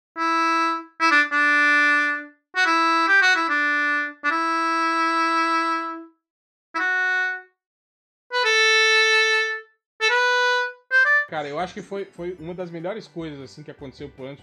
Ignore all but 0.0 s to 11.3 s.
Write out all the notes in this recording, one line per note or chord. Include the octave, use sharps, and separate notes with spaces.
E4
E4
D4
D4
F#4
E4
G4
F#4
E4
D4
D4
E4
E4
F#4
B4
A4
A4
B4
C5
D5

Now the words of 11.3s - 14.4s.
cara, eu acho que foi, foi uma das melhores coisas, assim, que aconteceu pro Anderson